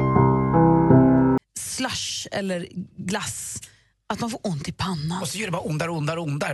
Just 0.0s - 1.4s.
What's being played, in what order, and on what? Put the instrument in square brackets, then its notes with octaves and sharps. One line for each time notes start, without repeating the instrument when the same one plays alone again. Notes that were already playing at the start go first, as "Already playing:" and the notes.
Already playing: [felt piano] C2 C6
C2
E3
C3